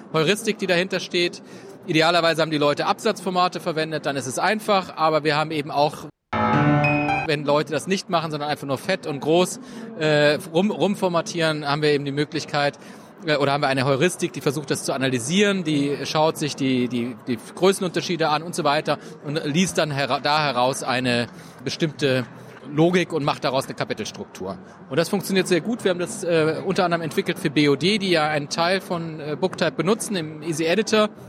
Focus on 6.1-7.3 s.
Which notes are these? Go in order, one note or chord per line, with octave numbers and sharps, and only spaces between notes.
A1
D3
D#7
G5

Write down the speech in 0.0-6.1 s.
Heuristik, die dahinter steht. Idealerweise haben die Leute Absatzformate verwendet, dann ist es einfach, aber wir haben eben auch,